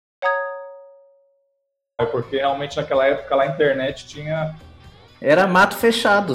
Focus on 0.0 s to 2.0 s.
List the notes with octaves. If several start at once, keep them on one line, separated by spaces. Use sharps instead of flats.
C#5 F#5 A#5 D#6 G#6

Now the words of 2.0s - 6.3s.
é porque realmente naquela época lá a internet tinha... Era mato fechado,